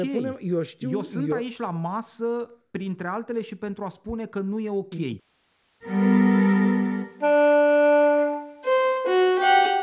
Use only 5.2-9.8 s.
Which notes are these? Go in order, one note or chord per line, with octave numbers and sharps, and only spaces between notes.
G3 B3 A4 A#4
D4
C5
F#4
G4 F#5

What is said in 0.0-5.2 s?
le punem, eu, știu, eu sunt eu... aici la masă printre altele și pentru a spune că nu e ok.